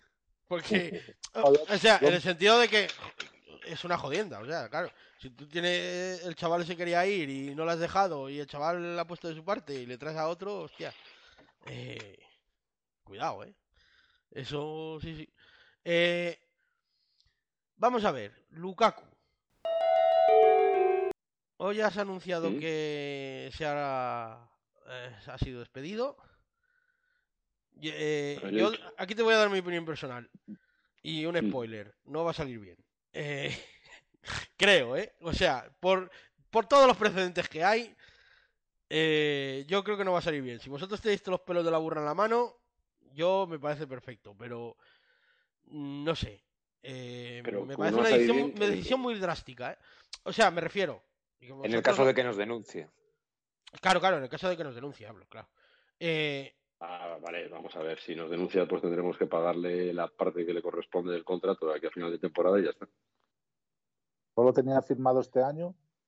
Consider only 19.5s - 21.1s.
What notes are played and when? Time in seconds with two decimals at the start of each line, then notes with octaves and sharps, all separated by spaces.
19.65 E5
19.81 F#5
19.96 E5
20.12 F#5
20.28 A4
20.43 G4
20.59 G4
20.74 F#4
20.91 F#4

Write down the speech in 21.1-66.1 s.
Hoy has anunciado Sí. que se ha, eh, ha sido despedido. Eh, yo- aquí te voy a dar mi opinión personal. Y un spoiler, no va a salir bien. Eh, creo, ¿eh? O sea, por, por todos los precedentes que hay, eh, yo creo que no va a salir bien. Si vosotros tenéis todos los pelos de la burra en la mano, yo me parece perfecto, pero no sé. Eh, Pero me parece no una a salir decisión, bien, una eh, decisión muy drástica, ¿eh? O sea, me refiero. En el caso de que nos denuncie. Claro, claro, en el caso de que nos denuncie, hablo, claro. Eh, Ah, vale, vamos a ver. Si nos denuncia, pues tendremos que pagarle la parte que le corresponde del contrato de aquí a final de temporada y ya está. Solo tenía firmado este año.